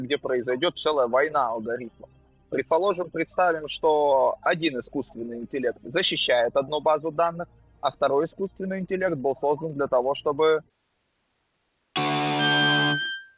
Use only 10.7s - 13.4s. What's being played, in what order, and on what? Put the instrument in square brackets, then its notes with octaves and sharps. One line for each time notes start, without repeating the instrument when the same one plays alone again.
[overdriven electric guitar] D3 F#4
[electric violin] G6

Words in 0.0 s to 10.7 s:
где произойдет целая война алгоритмов? Предположим, представим, что один искусственный интеллект защищает одну базу данных, а второй искусственный интеллект был создан для того, чтобы